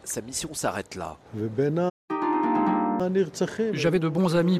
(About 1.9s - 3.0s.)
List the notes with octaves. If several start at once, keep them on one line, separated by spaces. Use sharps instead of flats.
D#4 G4
D4 F4
C4 D#4
A#3 D4
G#3 C4
G3 A#3